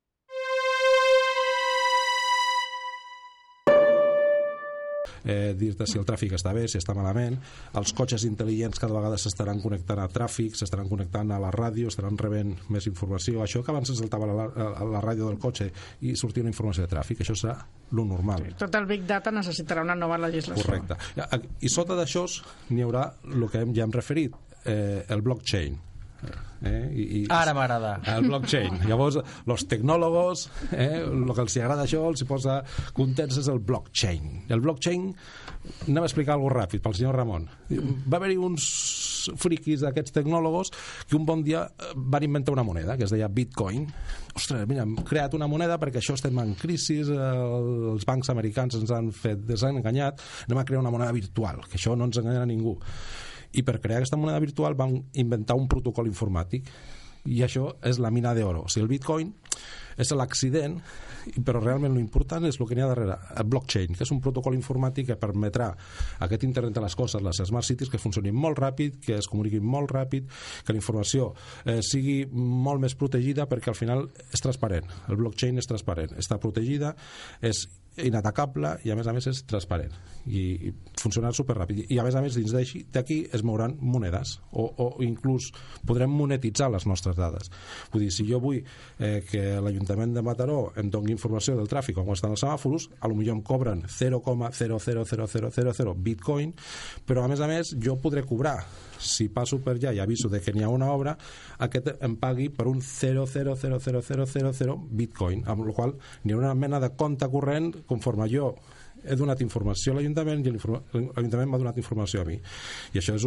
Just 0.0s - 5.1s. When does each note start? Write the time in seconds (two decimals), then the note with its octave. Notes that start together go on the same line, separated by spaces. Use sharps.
0.28 C5
1.23 B5
3.67 D5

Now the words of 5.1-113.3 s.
eh, dir si el tràfic està bé, si està malament, els cotxes intel·ligents cada vegada s'estaran connectant a tràfic, s'estaran connectant a la ràdio, estaran rebent més informació. Això que abans se saltava la, la, la ràdio del cotxe i sortia una informació de tràfic, això serà lo normal. Tot el Big Data necessitarà una nova legislació. Correcte. I sota d'això n'hi haurà el que hem, ja hem referit, eh, el blockchain. Eh? I, i, Ara m'agrada. El blockchain. Llavors, els tecnòlogos, eh, el que els agrada això, els posa contents és el blockchain. El blockchain, anem a explicar alguna ràpid pel senyor Ramon. Va haver-hi uns friquis d'aquests tecnòlogos que un bon dia eh, van inventar una moneda que es deia Bitcoin. Ostres, mira, hem creat una moneda perquè això estem en crisi, els bancs americans ens han fet, ens han enganyat, anem a crear una moneda virtual, que això no ens enganyarà ningú i per crear aquesta moneda virtual van inventar un protocol informàtic i això és la mina d'oro. O sigui, el bitcoin és l'accident, però realment l'important és el que n'hi ha darrere, el blockchain, que és un protocol informàtic que permetrà aquest internet de les coses, les smart cities, que funcionin molt ràpid, que es comuniquin molt ràpid, que la informació eh, sigui molt més protegida perquè al final és transparent. El blockchain és transparent, està protegida, és inatacable i a més a més és transparent. I, i funcionar superràpid. I a més a més dins d'aquí es mouran monedes o, o inclús podrem monetitzar les nostres dades. Vull dir, si jo vull eh, que l'Ajuntament de Mataró em doni informació del tràfic com estan els semàforos, a lo millor em cobren 0,00000 bitcoin però a més a més jo podré cobrar si passo per allà i aviso de que n'hi ha una obra aquest em pagui per un 0,00000 bitcoin amb la qual n'hi ha una mena de compte corrent conforme jo he donat informació a l'Ajuntament i l'Ajuntament m'ha donat informació a mi i això és